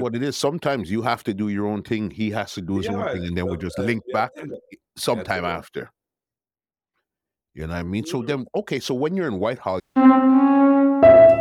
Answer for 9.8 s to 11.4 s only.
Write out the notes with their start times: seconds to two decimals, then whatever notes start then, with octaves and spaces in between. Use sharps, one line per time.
9.97 C4
10.32 C#4
11.03 E5